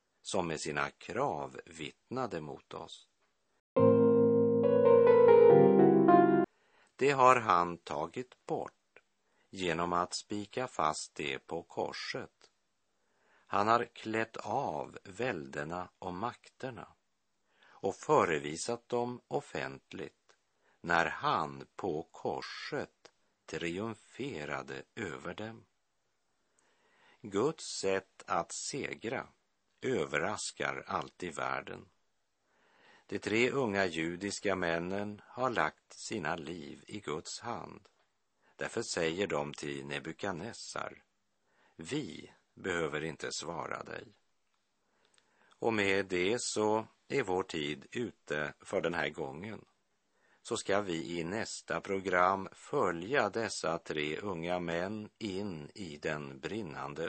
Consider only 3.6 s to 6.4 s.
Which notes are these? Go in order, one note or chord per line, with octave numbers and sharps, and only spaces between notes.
A2 E3 A3 C4 A#4 C5
B4 C#5
A#4 C5
A4 B4
G#4 A#4
D3 G3 C4 F4 G4
E4 F#4
D#4 F4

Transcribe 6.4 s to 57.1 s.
Det har han tagit bort genom att spika fast det på korset. Han har klätt av välderna och makterna och förevisat dem offentligt när han på korset triumferade över dem. Guds sätt att segra överraskar alltid världen. De tre unga judiska männen har lagt sina liv i Guds hand. Därför säger de till Nebukadnessar, vi behöver inte svara dig. Och med det så är vår tid ute för den här gången så ska vi i nästa program följa dessa tre unga män in i den brinnande